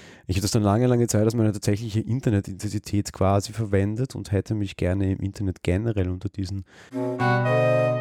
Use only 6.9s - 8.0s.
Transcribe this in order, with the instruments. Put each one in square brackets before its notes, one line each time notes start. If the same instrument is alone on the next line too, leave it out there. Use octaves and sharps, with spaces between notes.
[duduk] B2 [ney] C4
[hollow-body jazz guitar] B2 [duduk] G3 [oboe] F#4 [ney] G5
[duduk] D3 [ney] C5 [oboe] D#5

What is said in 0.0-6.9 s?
Ich habe das dann lange, lange Zeit als meine tatsächliche Internetidentität quasi verwendet und hätte mich gerne im Internet generell unter diesem